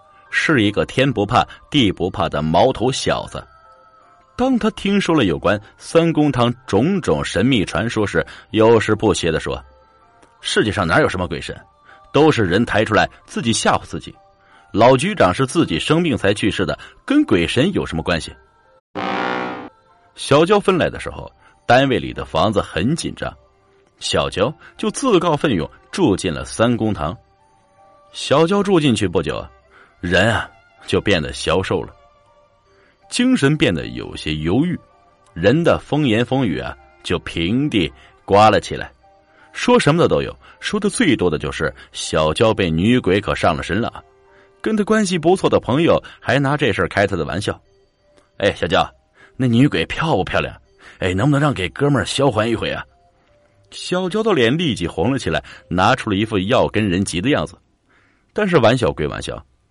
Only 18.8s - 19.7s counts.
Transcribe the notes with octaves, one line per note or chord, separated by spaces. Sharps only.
B1 G2 C4